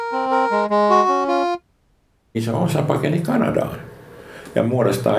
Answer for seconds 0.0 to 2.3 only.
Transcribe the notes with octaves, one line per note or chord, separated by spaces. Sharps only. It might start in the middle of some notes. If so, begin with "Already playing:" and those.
Already playing: A#4
C4
A#4
G#3
G#3
F#4
C#4
F4